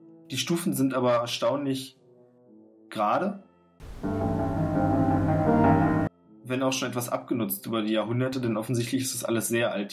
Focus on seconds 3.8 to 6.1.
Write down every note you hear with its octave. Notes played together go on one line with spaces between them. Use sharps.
G2 A3
A1
A1
D#3
G2 C4
A1
A1
D#3
G2 A#3
A1
A1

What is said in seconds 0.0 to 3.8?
Die Stufen sind aber erstaunlich gerade,